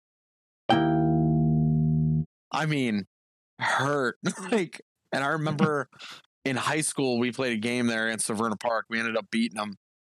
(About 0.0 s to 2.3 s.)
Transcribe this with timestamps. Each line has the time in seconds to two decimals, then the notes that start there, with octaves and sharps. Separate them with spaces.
0.70 D#2 G#3 A#3 E4 G5